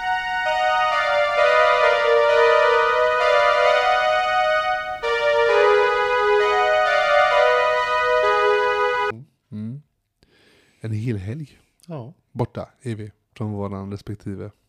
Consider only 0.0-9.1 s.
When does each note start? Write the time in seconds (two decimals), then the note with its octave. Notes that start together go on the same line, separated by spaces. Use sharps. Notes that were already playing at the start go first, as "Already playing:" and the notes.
Already playing: F#5 A#5
0.45 D#5 F#5
0.91 D5 F5
1.37 B4 D#5
1.82 A#4 D5
2.28 B4 D#5
3.19 D5 F5
3.65 D#5 F#5
5.02 A#4 D5
5.48 G#4 B4
6.39 D#5 F#5
6.85 D5 F5
7.31 B4 D#5
7.76 B4 D#5
8.22 G#4 B4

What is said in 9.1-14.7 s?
Mm. Mm. En hel helg Ja, borta är vi från våran respektive.